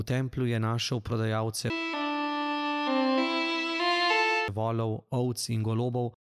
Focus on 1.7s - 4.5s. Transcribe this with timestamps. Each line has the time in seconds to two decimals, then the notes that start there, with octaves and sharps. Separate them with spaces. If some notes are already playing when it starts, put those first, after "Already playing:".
Already playing: E4
1.93 D4
2.86 C4
3.17 E4
3.79 F4
4.10 A4